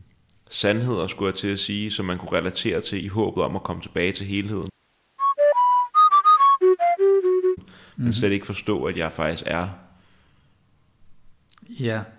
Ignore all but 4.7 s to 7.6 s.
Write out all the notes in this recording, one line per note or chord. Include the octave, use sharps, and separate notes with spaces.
C#6
D5
B5
D#6
D6
D#6
C#6
F#4
F5
G4
F#4
F#4